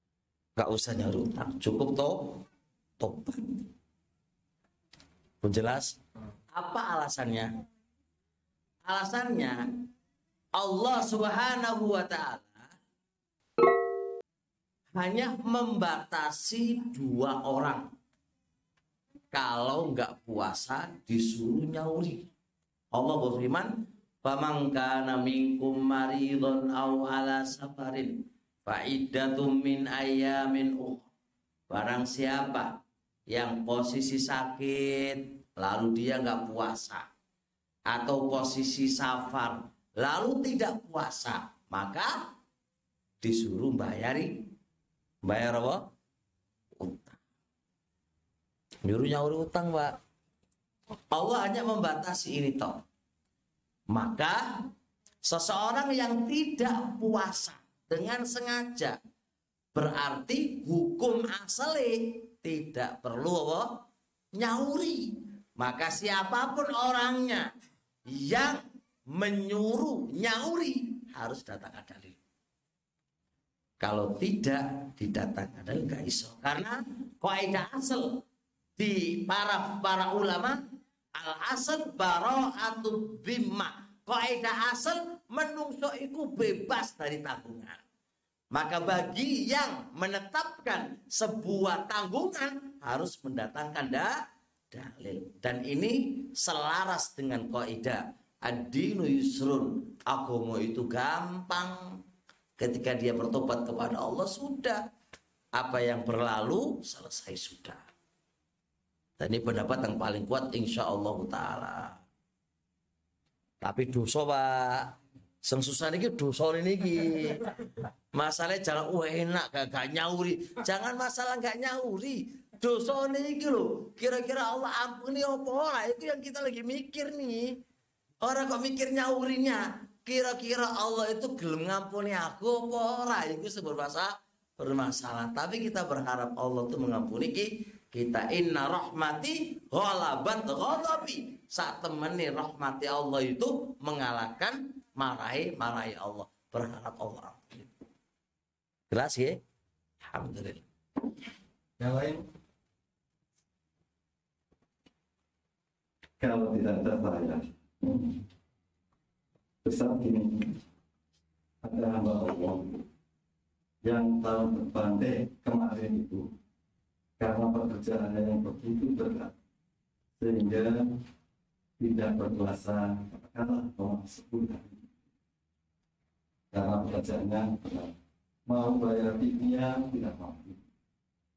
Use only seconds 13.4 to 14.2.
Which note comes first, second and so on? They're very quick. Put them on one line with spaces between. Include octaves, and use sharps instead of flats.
A#4 G4 F5